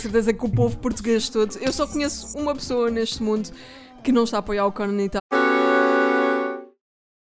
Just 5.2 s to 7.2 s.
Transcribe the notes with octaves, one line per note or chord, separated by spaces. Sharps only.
B3 C#4 F#4 G4 A4 C#5